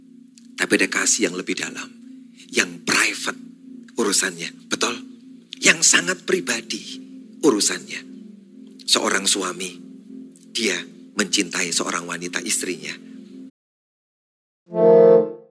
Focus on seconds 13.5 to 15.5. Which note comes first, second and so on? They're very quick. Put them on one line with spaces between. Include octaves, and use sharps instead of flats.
F3 A3 D#3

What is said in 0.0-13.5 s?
Tapi ada kasih yang lebih dalam. Yang private urusannya, betul? Yang sangat pribadi urusannya. Seorang suami dia mencintai seorang wanita istrinya,